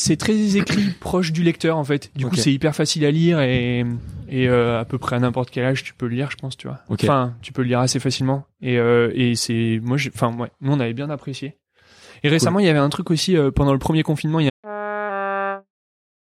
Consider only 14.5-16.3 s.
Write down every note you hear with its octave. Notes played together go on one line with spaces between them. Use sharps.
G#3
G3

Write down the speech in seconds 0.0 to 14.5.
c'est très écrit proche du lecteur en fait. Du coup, c'est hyper facile à lire et et euh, à peu près à n'importe quel âge tu peux le lire, je pense, tu vois. Ok. Enfin, tu peux le lire assez facilement. Et euh, et c'est moi, j'ai- enfin ouais, nous on avait bien apprécié. Et récemment, il y avait un truc aussi euh, pendant le premier confinement, il y